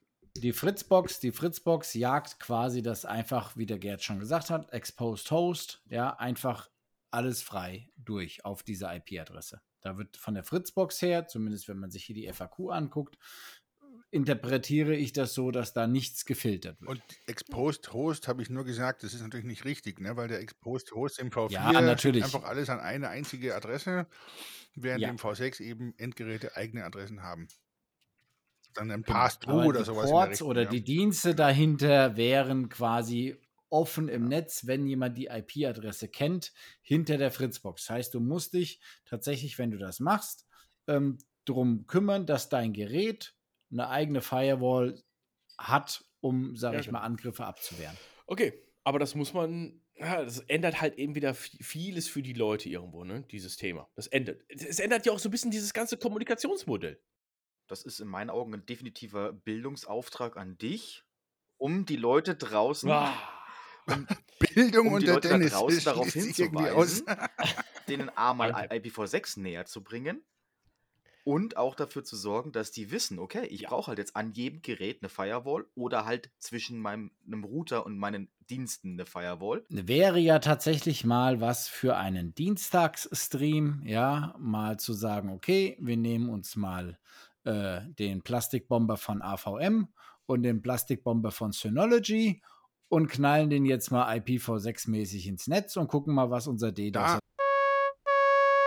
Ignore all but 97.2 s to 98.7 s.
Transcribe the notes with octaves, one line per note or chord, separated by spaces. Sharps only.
C#5
C#5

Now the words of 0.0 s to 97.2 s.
Die Fritzbox, die Fritzbox jagt quasi das einfach, wie der Gerd schon gesagt hat, Exposed Host, ja, einfach alles frei durch auf diese IP-Adresse. Da wird von der Fritzbox her, zumindest wenn man sich hier die FAQ anguckt, interpretiere ich das so, dass da nichts gefiltert wird. Und Exposed Host habe ich nur gesagt, das ist natürlich nicht richtig, ne? weil der Exposed Host im V4 Ja, natürlich. einfach alles an eine einzige Adresse, während Ja. im V6 eben Endgeräte eigene Adressen haben. Dann ein Genau. Pass-Through oder sowas. Ports Richtung, oder ja. die Dienste dahinter wären quasi offen im Netz, wenn jemand die IP-Adresse kennt, hinter der Fritzbox. Das heißt, du musst dich tatsächlich, wenn du das machst, ähm, darum kümmern, dass dein Gerät eine eigene Firewall hat, um, sage Ja, ich genau. mal, Angriffe abzuwehren. Okay, aber das muss man, ja, das ändert halt eben wieder vi- vieles für die Leute irgendwo, ne? Dieses Thema. Das ändert. Es ändert ja auch so ein bisschen dieses ganze Kommunikationsmodell. Das ist in meinen Augen ein definitiver Bildungsauftrag an dich, um die Leute draußen, Ah, Bildung um die unter Leute da Dennis. draußen das darauf hinzuweisen, denen A mal Danke. IPv6 näher zu bringen und auch dafür zu sorgen, dass die wissen, okay, ich Ja. brauche halt jetzt an jedem Gerät eine Firewall oder halt zwischen meinem einem Router und meinen Diensten eine Firewall. Wäre ja tatsächlich mal was für einen Dienstagsstream, ja, mal zu sagen, okay, wir nehmen uns mal äh, den Plastikbomber von AVM und den Plastikbomber von Synology und knallen den jetzt mal IPv6-mäßig ins Netz und gucken mal, was unser DDoS Da